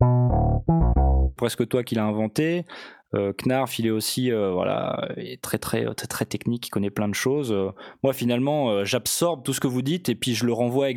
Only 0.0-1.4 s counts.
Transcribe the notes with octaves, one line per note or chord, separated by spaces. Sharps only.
B2
D1
E3
A#1
C2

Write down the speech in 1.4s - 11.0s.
presque toi qui l'as inventé. Euh, Knarf il est aussi euh, voilà il est très très très très technique il connaît plein de choses. Euh, moi finalement euh, j'absorbe tout ce que vous dites et puis je le renvoie avec